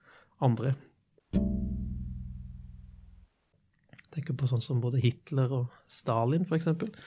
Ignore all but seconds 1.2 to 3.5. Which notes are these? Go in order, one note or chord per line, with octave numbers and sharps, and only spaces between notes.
E1 B1 G3 A3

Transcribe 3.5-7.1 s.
Jeg tenker på sånn som både Hitler og Stalin f.eks.